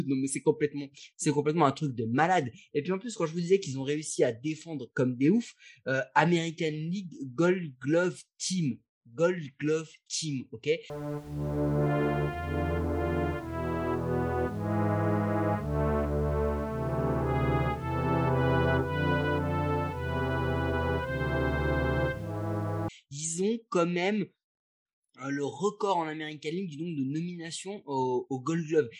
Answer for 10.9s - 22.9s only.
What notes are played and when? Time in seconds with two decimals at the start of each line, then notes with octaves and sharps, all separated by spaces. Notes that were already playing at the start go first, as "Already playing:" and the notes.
Already playing: D3
11.19 D2 D3
11.73 F4
12.27 E2 D3
12.81 F4
13.36 E2 B2 E4
13.90 B3
14.45 G#2 E3 G#3
15.54 D2 D3 A3
16.08 A3
16.63 D2 C3 E3
17.16 G#4
17.71 E2 C3 E3 A4
18.26 B4
18.80 F2 D3 B4
19.34 A4
19.90 E2 C3 E3 B4
20.97 D2 C3 E3 C5
22.06 G#2 E3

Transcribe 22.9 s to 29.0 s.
Ils ont quand même le record en American League du nombre de nominations au, au Gold Glove.